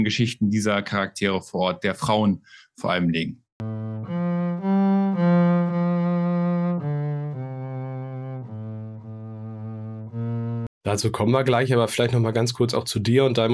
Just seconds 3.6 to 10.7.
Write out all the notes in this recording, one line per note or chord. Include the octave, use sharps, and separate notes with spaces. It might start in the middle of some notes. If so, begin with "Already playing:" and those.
Already playing: A2
F3
G3
F3
F3
D3
C3
A2
A2
A#2